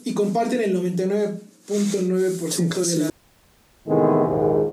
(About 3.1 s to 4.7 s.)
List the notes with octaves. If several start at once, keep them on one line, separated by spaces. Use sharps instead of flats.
A2 C3 D#3 E3 G#3 B3
A#1 D#2 G#2